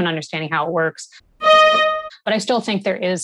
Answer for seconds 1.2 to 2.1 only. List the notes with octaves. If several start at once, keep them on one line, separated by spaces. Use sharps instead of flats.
D#5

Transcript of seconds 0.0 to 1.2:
and understanding how it works.